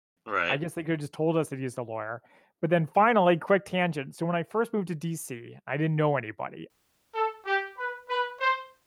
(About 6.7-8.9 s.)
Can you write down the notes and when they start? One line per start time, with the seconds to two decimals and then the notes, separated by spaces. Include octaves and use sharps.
7.15 A4
7.46 G4
7.78 B4
8.09 B4
8.40 C5